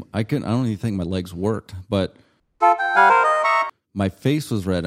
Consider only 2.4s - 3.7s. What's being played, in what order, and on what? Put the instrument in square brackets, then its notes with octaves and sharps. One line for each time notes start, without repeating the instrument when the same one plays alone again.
[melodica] F4 A4
G5
G3 F5 F#5 G#5
A#4 C5
D#5
E5 A#5 C#6